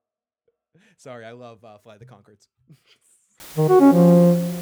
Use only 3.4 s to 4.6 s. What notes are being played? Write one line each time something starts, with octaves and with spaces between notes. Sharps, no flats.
D#3
F#4
C#4
F3